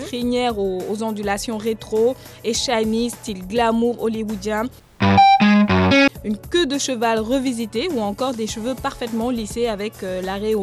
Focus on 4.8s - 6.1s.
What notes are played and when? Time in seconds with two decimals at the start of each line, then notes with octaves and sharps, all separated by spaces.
5.02 G2
5.18 G5
5.41 G#3
5.69 F#2
5.91 C#4